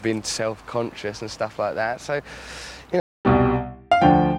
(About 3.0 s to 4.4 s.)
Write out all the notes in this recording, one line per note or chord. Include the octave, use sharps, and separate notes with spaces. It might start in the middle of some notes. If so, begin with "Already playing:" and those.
C2 B2 G3
F5
D2 D3 F3 G5